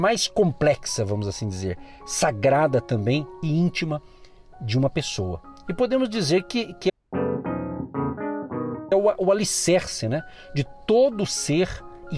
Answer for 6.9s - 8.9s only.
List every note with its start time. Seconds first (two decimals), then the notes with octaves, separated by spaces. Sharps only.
7.13 F#2 C#3 G3 A3 B3
7.44 B1 E2 F3 C#4 D#4 D#5
7.94 E2 A2 C#3
8.17 G#3 D4
8.50 G2 B2 D#3
8.74 D#4